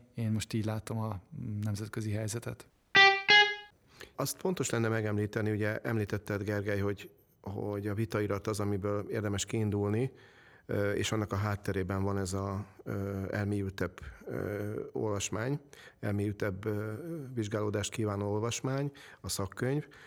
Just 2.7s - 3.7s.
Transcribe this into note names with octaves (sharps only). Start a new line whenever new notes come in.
G4
G#4